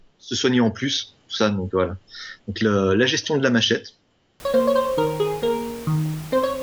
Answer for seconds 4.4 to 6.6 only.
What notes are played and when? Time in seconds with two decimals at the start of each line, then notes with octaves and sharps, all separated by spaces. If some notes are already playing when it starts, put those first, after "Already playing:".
4.45 C#5
4.54 A#3 C5
4.67 C#5
4.76 C5
4.97 D#3 A#4
5.20 G#4
5.42 A#3 A#4
5.87 D#3
6.32 C4 C5
6.43 C#5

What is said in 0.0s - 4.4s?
se soigner en plus, tout ça. Donc voilà. Donc la gestion de la machette.